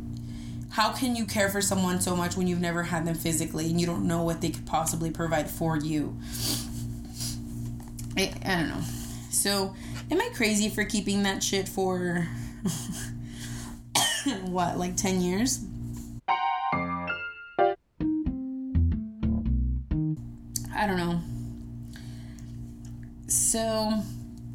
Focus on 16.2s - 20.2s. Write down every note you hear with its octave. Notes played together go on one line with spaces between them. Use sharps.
F#5 G5 A#5 C6 C#7
F2 D6 C7
F6 E7
F4 G4 D5 F5
D#4
C4
E2
A3
D1
B1
D#3